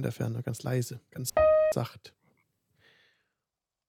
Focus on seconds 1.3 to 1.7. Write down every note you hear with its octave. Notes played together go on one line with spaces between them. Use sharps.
D#5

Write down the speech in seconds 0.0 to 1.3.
der Ferne, ganz leise, ganz